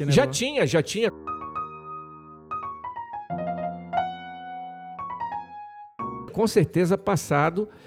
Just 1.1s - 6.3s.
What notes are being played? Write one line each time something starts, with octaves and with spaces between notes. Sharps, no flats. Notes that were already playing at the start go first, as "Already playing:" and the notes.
Already playing: D#2 D#3 A#3
D#6
C#6
D#6
D#6
C#6
B5
A#5
G#5
F2 F3 B3 F5
D#5
F5
D#5
F5
F5
F#5
C#6
B5
A#5
G#5
C#2 B2 A#3 C#6